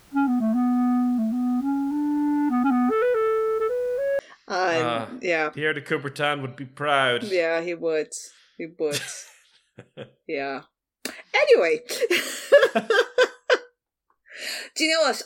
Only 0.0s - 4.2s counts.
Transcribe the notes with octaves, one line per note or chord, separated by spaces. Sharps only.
C#4
B3
A3
B3
A3
B3
C#4
D4
B3
C#4
B3
A4
B4
A4
A4
B4
C#5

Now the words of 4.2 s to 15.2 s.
And Ah. yeah, Pierre de Coubertin would be proud. yeah, he would. He would. yeah. Anyway. Do you know what?